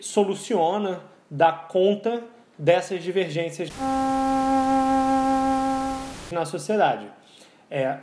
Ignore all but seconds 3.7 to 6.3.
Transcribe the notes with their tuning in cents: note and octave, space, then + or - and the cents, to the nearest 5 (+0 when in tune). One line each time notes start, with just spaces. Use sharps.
C4 +35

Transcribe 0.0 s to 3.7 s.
soluciona, dá conta dessas divergências